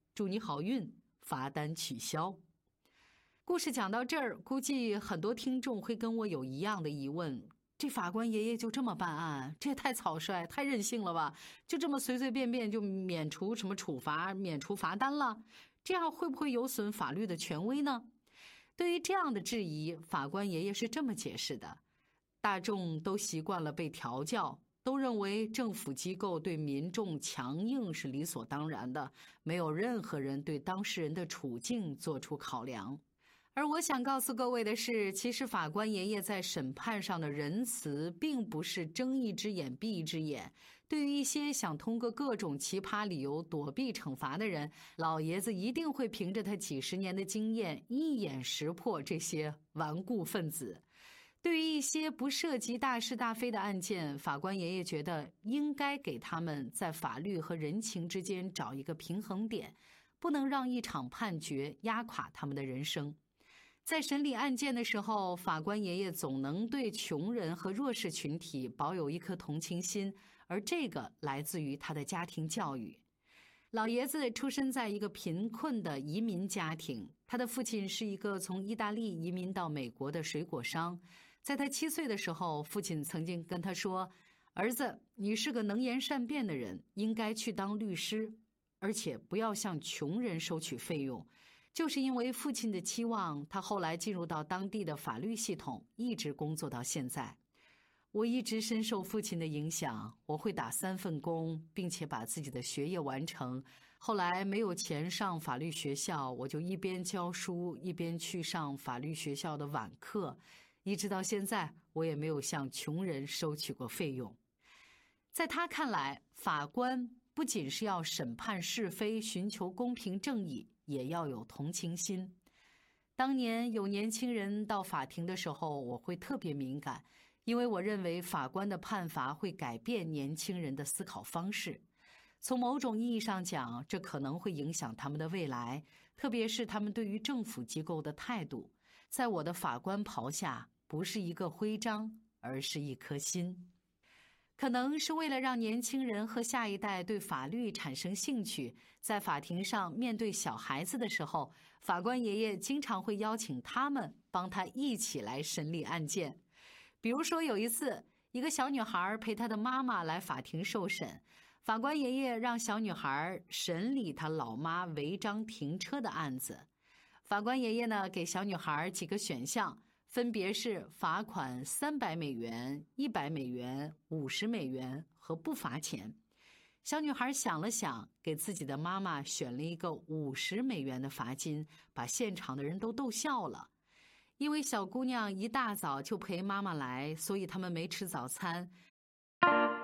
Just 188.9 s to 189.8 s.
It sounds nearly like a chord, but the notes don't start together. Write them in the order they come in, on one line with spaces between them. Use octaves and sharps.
F4 D4 A#3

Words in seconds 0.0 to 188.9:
祝你好运！罚单取消。故事讲到这儿，估计很多听众会跟我有一样的疑问：这法官爷爷就这么办案？这也太草率、太任性了吧？就这么随随便便就免除什么处罚、免除罚单了？这样会不会有损法律的权威呢？对于这样的质疑，法官爷爷是这么解释的：大众都习惯了被调教，都认为政府机构对民众强硬是理所当然的，没有任何人对当事人的处境做出考量。而我想告诉各位的是，其实法官爷爷在审判上的仁慈，并不是睁一只眼闭一只眼。对于一些想通过各种奇葩理由躲避惩罚的人，老爷子一定会凭着他几十年的经验，一眼识破这些顽固分子。对于一些不涉及大是大非的案件，法官爷爷觉得应该给他们在法律和人情之间找一个平衡点，不能让一场判决压垮他们的人生。在审理案件的时候，法官爷爷总能对穷人和弱势群体保有一颗同情心，而这个来自于他的家庭教育。老爷子出生在一个贫困的移民家庭，他的父亲是一个从意大利移民到美国的水果商。在他七岁的时候，父亲曾经跟他说：“儿子，你是个能言善辩的人，应该去当律师，而且不要向穷人收取费用。”就是因为父亲的期望，他后来进入到当地的法律系统，一直工作到现在。我一直深受父亲的影响，我会打三份工，并且把自己的学业完成。后来没有钱上法律学校，我就一边教书，一边去上法律学校的晚课，一直到现在，我也没有向穷人收取过费用。在他看来，法官不仅是要审判是非，寻求公平正义。也要有同情心。当年有年轻人到法庭的时候，我会特别敏感，因为我认为法官的判罚会改变年轻人的思考方式。从某种意义上讲，这可能会影响他们的未来，特别是他们对于政府机构的态度。在我的法官袍下，不是一个徽章，而是一颗心。可能是为了让年轻人和下一代对法律产生兴趣，在法庭上面对小孩子的时候，法官爷爷经常会邀请他们帮他一起来审理案件。比如说有一次，一个小女孩陪她的妈妈来法庭受审，法官爷爷让小女孩审理她老妈违章停车的案子。法官爷爷呢，给小女孩几个选项。分别是罚款三百美元、一百美元、五十美元和不罚钱。小女孩想了想，给自己的妈妈选了一个五十美元的罚金，把现场的人都逗笑了。因为小姑娘一大早就陪妈妈来，所以他们没吃早餐。